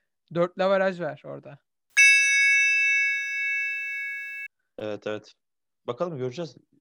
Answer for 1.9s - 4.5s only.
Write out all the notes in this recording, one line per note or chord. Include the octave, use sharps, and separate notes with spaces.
G#6 C#7 E7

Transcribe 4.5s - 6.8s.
Evet evet. Bakalım göreceğiz.